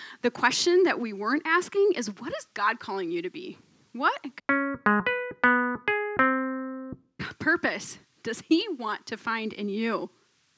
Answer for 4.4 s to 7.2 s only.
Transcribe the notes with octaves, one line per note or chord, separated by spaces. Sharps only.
C#4
G#3
B4
B3
G#4
C4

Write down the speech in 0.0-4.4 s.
the question that we weren't asking is what is God calling you to be? What